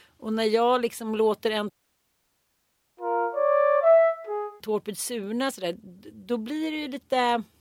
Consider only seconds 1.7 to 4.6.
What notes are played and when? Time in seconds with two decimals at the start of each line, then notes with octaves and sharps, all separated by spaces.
3.00 F4 A#4
3.35 C#5 D5
3.81 E5
4.28 G#4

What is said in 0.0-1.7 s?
Och när jag liksom låter en